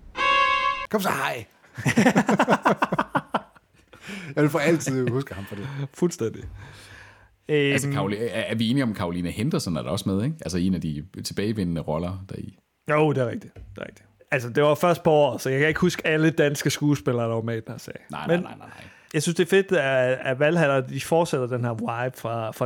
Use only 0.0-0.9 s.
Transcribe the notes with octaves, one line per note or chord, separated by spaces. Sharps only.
C5 C#5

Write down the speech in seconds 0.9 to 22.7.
Kom så, hej! jeg vil for altid huske ham for det. Fuldstændig. Altså, Karoline, er, er vi enige om, Karoline Henderson er der også med, ikke? Altså en af de tilbagevendende roller deri. Jo, det er rigtigt. Det er rigtigt. Altså, det var først på år, så jeg kan ikke huske alle danske skuespillere, der var med i den her serie. Nej, nej, Men nej, nej, nej. Jeg synes, det er fedt, at, at Valhalla, de fortsætter den her vibe fra, fra